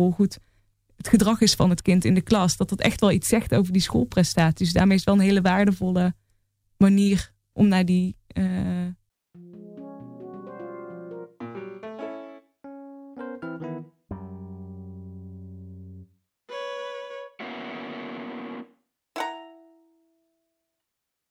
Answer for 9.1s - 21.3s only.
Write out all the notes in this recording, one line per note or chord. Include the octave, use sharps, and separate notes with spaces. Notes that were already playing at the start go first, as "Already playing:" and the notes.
F3
G#3
C#4
B2
F#4
G3
C5
F4
F3
A#4
A#2
F#3 G3
A3
C#4 E4 A4
C#4
B3 C#4 A#4 C5
E3 C4 E4 F6
D#3 E3 B3 E4
F#2 G3
B4 C#5
A#3 B3 C#4 E4 F#4
E4 F#5 A#5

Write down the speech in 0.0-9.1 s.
Hoe goed het gedrag is van het kind in de klas. Dat dat echt wel iets zegt over die schoolprestaties. Dus daarmee is het wel een hele waardevolle manier om naar die eh,